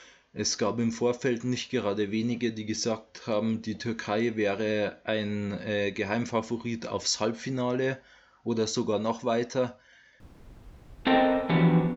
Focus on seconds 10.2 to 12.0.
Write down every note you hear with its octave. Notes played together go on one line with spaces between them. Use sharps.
C4 A4 A#4 D#5 G5
E3 F3 B3 D4 F#4 G4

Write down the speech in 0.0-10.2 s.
Es gab im Vorfeld nicht gerade wenige, die gesagt haben, die Türkei wäre ein äh, Geheimfavorit aufs Halbfinale oder sogar noch weiter